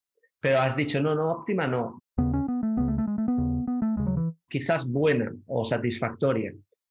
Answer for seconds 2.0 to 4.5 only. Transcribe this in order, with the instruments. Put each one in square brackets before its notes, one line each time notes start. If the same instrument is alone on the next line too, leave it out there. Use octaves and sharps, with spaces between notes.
[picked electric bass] D#2 C#3 B3
C#4
B3
A3
C#2 C#3 B3
A3
A3
G#3
A3
B3
D#2 C#3
B3
A3
D#2 C#3 G#3
F#3
E3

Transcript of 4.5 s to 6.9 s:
Quizás buena o satisfactoria.